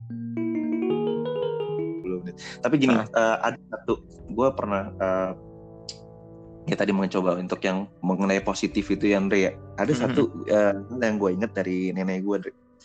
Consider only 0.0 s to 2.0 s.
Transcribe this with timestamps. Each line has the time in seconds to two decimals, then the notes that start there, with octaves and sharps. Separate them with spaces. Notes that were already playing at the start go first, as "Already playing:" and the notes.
Already playing: A#2
0.10 A#3
0.37 A#3 E4
0.55 D#4
0.64 A#3
0.72 E4
0.82 F#4
0.90 D#3 G#4
1.07 A#4
1.16 D#3
1.26 B4
1.36 G#4
1.42 D#3 A#4
1.60 G#4
1.69 D#3
1.79 E4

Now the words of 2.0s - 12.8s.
menit. Tapi gini Ah. eh, ada satu gue pernah eh, ya tadi mencoba untuk yang mengenai positif itu ya Andre ya. Ada Hmm. satu hal yang gue inget dari nenek gue Andre.